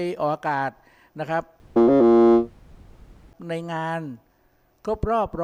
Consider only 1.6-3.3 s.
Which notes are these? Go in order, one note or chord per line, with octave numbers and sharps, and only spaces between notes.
A#2
C#3
A#2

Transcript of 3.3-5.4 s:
ในงานครบรอบ